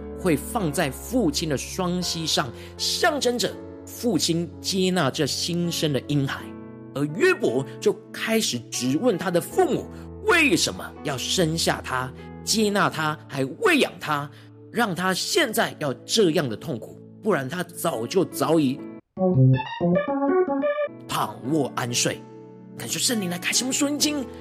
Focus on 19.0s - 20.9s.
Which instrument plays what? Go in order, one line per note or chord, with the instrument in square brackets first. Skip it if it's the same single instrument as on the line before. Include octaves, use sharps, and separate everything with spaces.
[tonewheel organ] F#3
C3
A5
A#5
F3
D5
C#4
F#4
C#4
D5